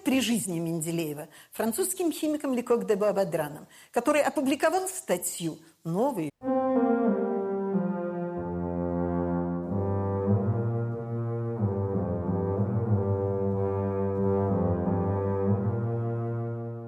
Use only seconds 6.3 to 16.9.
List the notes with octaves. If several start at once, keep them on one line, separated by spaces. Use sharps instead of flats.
C4
A#3
G3
F3
F2
G2
A#2
A#2
G2
F2
G2
A#2
G2
G2
G2
F2
G2
A#2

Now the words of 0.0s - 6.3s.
при жизни Менделеева французским химиком Лекок де Бабадраном, который опубликовал статью «Новый